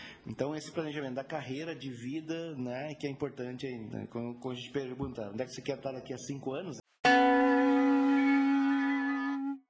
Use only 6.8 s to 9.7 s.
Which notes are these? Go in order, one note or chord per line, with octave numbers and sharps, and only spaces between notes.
B3 C#4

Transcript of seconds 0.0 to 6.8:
Então esse planejamento da carreira, de vida, né? Que é importante ainda. Quando, quando a gente pergunta, onde é que você quer estar daqui a cinco anos,